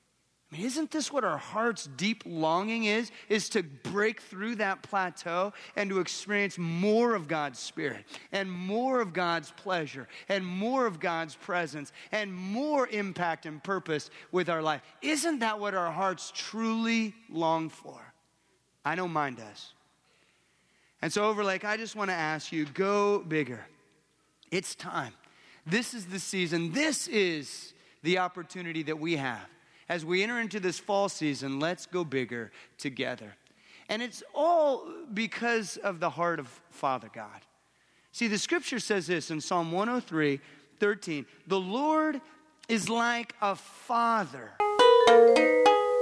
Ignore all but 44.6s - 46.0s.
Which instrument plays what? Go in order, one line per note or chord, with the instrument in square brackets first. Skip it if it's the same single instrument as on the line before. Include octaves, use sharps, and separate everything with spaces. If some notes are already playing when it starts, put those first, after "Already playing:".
Already playing: [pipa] G#4
[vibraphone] A#4 [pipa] B4
[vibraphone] A4
[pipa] A#3 [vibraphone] A#4
[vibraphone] C5
[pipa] D#4 [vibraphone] B4
[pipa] G#4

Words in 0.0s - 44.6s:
I mean, isn't this what our heart's deep longing is? Is to break through that plateau and to experience more of God's Spirit and more of God's pleasure and more of God's presence and more impact and purpose with our life. Isn't that what our hearts truly long for? I know mine does. And so, Overlake, I just want to ask you go bigger. It's time. This is the season. This is the opportunity that we have as we enter into this fall season, let's go bigger together. And it's all because of the heart of Father God. See, the scripture says this in Psalm 103 13. The Lord is like a father.